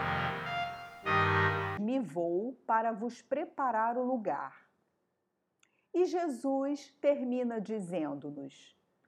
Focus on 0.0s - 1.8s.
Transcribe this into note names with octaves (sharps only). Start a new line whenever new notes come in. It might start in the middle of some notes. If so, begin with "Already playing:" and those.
Already playing: F2 C3 D#3 G3 A#3
F5
G2 D#3 G3 D#5